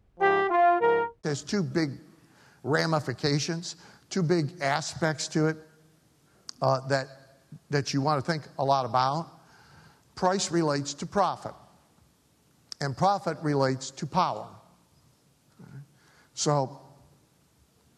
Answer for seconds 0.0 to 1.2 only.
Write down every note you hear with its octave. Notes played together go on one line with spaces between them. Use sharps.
G#2 F3 G4
F4
G#2 F3 A#4